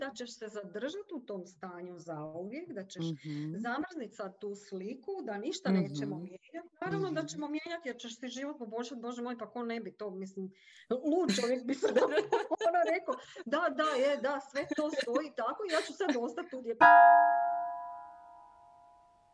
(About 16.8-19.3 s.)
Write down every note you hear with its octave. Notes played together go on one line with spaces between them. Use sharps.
F5 G#5 A#5 B5 D#6 F#6